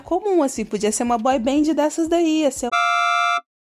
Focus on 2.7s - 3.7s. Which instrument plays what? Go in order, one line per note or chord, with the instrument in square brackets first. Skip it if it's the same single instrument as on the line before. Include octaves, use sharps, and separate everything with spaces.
[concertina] F5 D6 E6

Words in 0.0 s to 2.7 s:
comum, assim, podia ser uma boy band dessas daí, ia ser